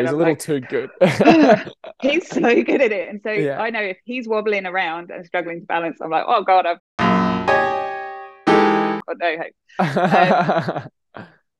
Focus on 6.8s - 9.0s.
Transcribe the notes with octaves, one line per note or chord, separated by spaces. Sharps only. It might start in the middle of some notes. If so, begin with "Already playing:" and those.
A#1 F#2
G4 C#5 D#5 G#5
E3 G#3 D#4 G4 A4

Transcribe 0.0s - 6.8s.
He's a little like, too good. he's so good at it, and so yeah. I know if he's wobbling around and struggling to balance, I'm like, oh god, I've